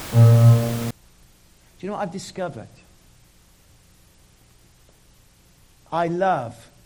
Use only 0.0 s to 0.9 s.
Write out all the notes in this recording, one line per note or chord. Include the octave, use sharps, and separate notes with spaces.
A#2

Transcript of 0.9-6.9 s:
Do you know what I've discovered? I love,